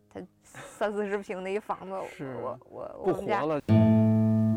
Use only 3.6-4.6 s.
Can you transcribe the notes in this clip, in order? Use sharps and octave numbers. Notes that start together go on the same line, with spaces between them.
A2